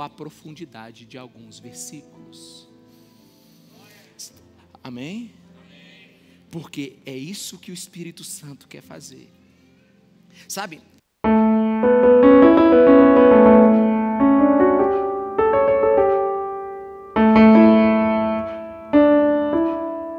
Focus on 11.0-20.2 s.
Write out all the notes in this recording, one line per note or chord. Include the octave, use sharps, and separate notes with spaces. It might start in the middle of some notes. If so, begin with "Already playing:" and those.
A3
B3
B3
C#4
E4
E4
B3
C#4
B3
B3
A3
A3
C#4
D4
F#4
G4
A4
C#5
C#5
A4
G4
A3
A3
E4
D4
E4